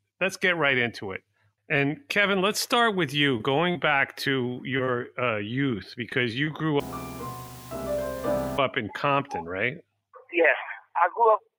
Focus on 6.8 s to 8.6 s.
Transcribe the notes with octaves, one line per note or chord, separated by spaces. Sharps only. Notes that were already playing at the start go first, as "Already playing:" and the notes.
Already playing: D2 C3 F3 G#3 B3
D6
B2 B3 C6
C2 C3 G#3 E5
D5
C5
C2 C3 E3 G#3 B3 D5